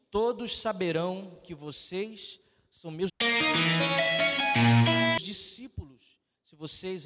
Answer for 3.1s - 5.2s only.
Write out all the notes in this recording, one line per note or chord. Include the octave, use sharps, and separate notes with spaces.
A#3
D#4
E3
C#4
E5
C#4
G#5
A#2
E4